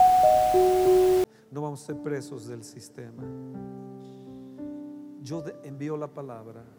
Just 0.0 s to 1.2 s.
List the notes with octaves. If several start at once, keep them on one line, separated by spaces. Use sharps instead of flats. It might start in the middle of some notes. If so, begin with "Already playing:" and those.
Already playing: F#5
D#5
F#4
F#4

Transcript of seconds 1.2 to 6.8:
No vamos a ser presos del sistema. Yo envío la palabra